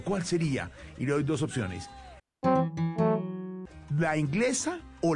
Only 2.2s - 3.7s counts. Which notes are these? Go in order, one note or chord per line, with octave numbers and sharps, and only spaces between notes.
F#3 C4
E3
E3
F#3 A3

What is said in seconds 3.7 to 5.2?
¿La inglesa o